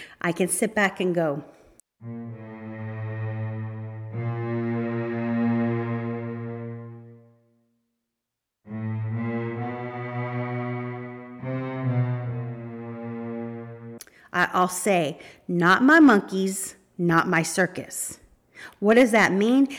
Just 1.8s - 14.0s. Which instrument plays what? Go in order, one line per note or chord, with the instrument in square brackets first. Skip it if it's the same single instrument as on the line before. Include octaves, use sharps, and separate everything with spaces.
[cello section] A#2
A2
A#2
A2
A#2
B2
C3
B2
A#2